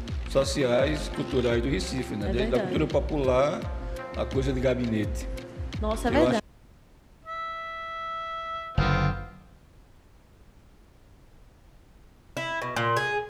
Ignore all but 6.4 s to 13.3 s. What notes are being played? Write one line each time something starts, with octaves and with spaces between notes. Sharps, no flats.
E5
F#1 D3 B3 C4 F4
E4
B2
A#2
G#4